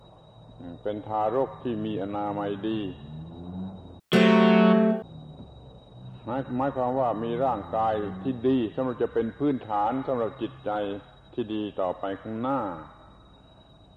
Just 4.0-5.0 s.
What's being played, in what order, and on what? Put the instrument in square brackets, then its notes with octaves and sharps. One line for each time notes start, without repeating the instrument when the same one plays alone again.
[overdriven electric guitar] F#3 [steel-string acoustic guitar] A3 C4 G4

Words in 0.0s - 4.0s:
เป็นทารกที่มีอนามัยดี